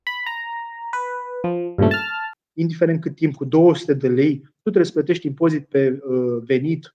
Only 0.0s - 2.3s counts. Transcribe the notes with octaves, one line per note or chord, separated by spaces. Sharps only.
B5
A#5
B4
F3
G2 A#2 C#3 A3
A5 F6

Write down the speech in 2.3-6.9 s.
indiferent cât timp, cu 200 de lei, tu trebuie să plătești impozit pe uh, venit,